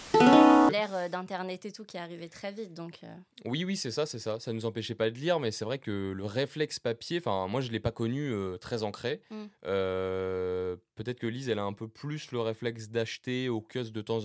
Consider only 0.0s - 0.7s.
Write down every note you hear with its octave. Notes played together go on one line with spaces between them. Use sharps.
A4
B3
C#4
D#4